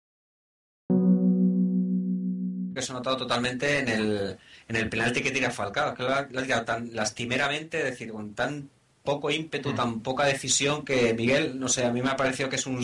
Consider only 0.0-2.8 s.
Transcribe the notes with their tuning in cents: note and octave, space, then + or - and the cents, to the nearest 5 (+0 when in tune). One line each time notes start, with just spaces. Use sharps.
F#3 +0 B3 +0